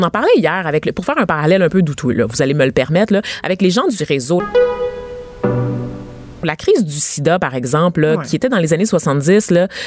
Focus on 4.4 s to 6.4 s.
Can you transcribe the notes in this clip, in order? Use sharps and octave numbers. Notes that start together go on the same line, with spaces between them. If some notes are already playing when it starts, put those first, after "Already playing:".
Already playing: F3 G#3 G#4
B4
B2 G3 B3 D4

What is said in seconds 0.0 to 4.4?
On en parlait hier avec le, pour faire un parallèle un peu douteux, là, vous allez me le permettre, là, avec les gens du réseau.